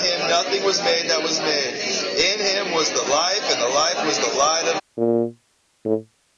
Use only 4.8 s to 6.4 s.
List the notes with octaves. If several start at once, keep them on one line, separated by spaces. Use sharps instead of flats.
A#2
A2